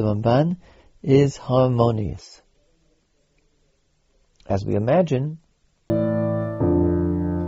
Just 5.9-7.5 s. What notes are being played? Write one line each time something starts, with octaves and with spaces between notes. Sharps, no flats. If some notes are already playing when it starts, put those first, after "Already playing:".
Already playing: A2 E3 D5
F2 D3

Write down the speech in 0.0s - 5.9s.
Ramban, is harmonious as we imagine